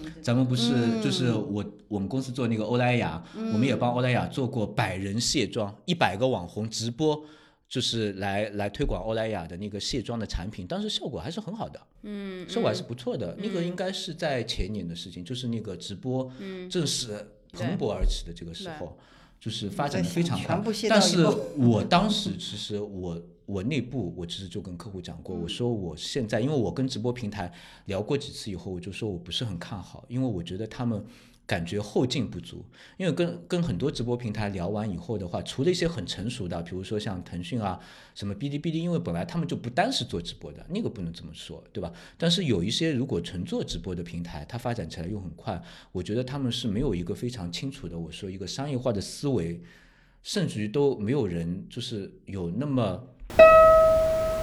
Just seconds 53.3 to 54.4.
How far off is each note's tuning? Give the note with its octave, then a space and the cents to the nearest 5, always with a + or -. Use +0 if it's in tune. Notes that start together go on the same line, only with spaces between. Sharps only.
E5 -45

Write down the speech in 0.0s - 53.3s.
咱们不是就是我我们公司做那个欧莱雅，我们也帮欧莱雅做过百人卸妆，一百个网红直播，就是来来推广欧莱雅的那个卸妆的产品，当时效果还是很好的，嗯，效果还是不错的。那个应该是在前年的事情，就是那个直播正式蓬勃而起的这个时候，就是发展的非常快。但是我当时其实我。我内部我其实就跟客户讲过，我说我现在，因为我跟直播平台聊过几次以后，我就说我不是很看好，因为我觉得他们感觉后劲不足。因为跟跟很多直播平台聊完以后的话，除了一些很成熟的，比如说像腾讯啊、什么哔哩哔哩，因为本来他们就不单是做直播的，那个不能这么说，对吧？但是有一些如果纯做直播的平台，它发展起来又很快，我觉得他们是没有一个非常清楚的，我说一个商业化的思维，甚至于都没有人就是有那么。